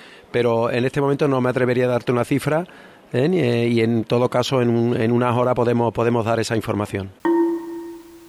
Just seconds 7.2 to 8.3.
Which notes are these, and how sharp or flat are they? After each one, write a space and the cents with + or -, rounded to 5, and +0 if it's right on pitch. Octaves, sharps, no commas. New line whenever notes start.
E4 +35